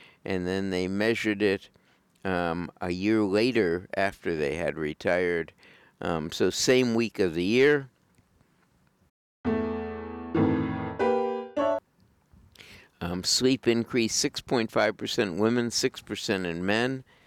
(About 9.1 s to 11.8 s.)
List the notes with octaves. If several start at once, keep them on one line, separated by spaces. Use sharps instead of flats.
E2 A3
F2 A2 D#3 E3
A#3 G4 B4
D4 C#5 E5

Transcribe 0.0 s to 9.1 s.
and then they measured it um, a year later after they had retired um, so same week of the year.